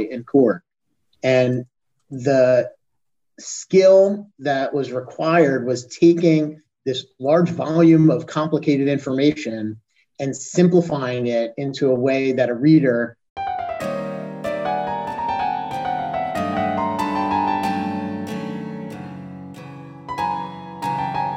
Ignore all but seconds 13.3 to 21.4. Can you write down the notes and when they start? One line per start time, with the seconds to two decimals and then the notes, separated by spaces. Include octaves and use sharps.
13.37 G5
13.47 F#5
13.59 F5
13.69 E5
13.80 C3 D#3 G3 A#3 C#5 D#5
14.44 C3 D#3 G3 A#3 D5 E5
14.65 F#5 G#5
14.87 G#5 A#5
15.07 C3 D#3 G3 A#3 A5
15.18 A#5
15.28 G5 A5
15.39 F#5 G#5
15.71 C3 D#3 G3 A#3 G5
15.85 F#5
15.99 F5
16.14 E5 F#5
16.35 G2 D#3 F#3 A3 C#4 D#5 F5
16.53 G5
16.56 E5 F#5
16.77 A#5 C6
16.99 G2 D#3 F#3 A3 C#4 A5 B5
17.15 G5 A5
17.31 G#5 A#5
17.47 G5 A5
17.63 G2 D#3 F#3 A3 C#4 G5 A5
18.27 G2 D#3 F#3 A3 C#4
18.90 F#2 C#3 E3
19.54 F#2 C#3 E3
20.09 B5
20.18 F#2 C#3 E3 G#5 A#5
20.82 F#2 C#3 E3 G#5 A#5
20.98 G5 A5
21.14 G#5 A#5